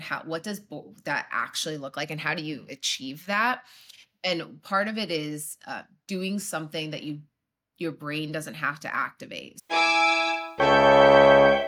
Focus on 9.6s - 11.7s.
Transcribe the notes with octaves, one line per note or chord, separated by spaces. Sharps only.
E4 G#5 D6 E6
C#2 A4 C#5 E5 G5 G6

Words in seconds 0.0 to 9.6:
how what does bo- that actually look like and how do you achieve that? And part of it is uh, doing something that you your brain doesn't have to activate.